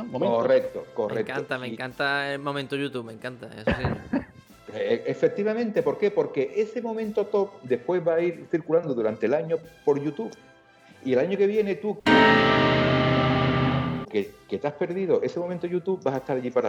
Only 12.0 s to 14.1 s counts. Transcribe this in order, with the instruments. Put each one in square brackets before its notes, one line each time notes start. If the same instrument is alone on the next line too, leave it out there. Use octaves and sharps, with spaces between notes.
[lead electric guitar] E2 C3 [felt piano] A3 C4 C#4 [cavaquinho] D#4 [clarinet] G4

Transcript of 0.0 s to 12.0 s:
no? Momentos. Correcto, correcto. Me encanta, me y... encanta el momento YouTube, me encanta. Eso sí. E, Efectivamente, ¿por qué? Porque ese momento top después va a ir circulando durante el año por YouTube. Y el año que viene tú,